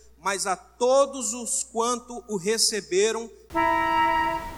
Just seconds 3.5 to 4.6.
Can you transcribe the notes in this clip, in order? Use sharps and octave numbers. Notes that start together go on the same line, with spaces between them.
E4 A#5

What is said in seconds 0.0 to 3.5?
Mas a todos os quanto o receberam,